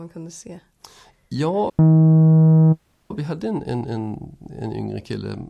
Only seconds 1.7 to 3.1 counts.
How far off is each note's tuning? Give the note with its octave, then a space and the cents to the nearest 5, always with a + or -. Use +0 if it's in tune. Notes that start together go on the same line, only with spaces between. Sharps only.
D#3 +40